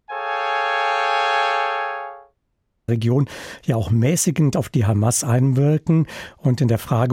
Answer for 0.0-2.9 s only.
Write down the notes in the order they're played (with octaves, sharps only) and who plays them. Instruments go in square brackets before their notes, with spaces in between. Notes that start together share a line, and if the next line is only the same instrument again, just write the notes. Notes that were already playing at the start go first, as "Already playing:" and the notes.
[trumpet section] G#4 A4 C#5 F5 G5 G#5